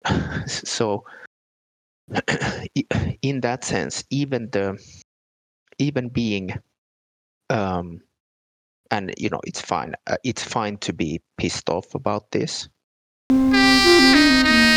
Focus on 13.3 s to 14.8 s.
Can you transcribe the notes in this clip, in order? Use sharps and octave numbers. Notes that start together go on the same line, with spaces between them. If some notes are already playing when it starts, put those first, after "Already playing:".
Already playing: C4
G4
F4
C4
D4 D#4
C4
C4 D#4
A#3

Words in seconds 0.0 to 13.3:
so in that sense even the even being um and you know it's fine uh, it's fine to be pissed off about this